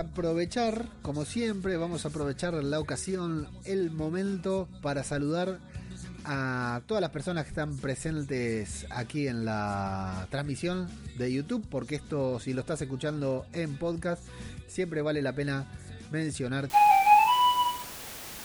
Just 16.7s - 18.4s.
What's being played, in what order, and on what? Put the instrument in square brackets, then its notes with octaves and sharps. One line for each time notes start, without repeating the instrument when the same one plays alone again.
[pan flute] G#5
G5
G#5
A5
B5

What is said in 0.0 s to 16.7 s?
aprovechar, como siempre, vamos a aprovechar la ocasión, el momento para saludar a todas las personas que están presentes aquí en la transmisión de YouTube, porque esto si lo estás escuchando en podcast, siempre vale la pena mencionar